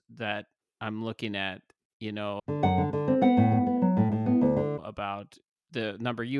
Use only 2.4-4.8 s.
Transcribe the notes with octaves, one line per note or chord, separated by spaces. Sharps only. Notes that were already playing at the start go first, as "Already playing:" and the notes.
D3
F#2 F#5
D3
D3
C4
B3 F#5
A2
B3
B3
F#3
A2
A2
B3
D2
D3